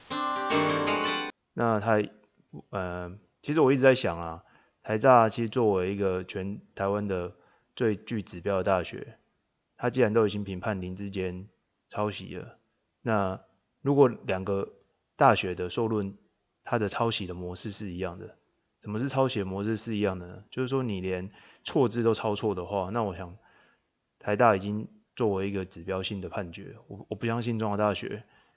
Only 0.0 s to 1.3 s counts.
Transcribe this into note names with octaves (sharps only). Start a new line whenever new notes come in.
C4 D4
G4
G2 D#3 A3 A#3 D4 F#4
C4 E4
F3 G#3 F#4 B4 F5
B4 F#5 G5 A5 B5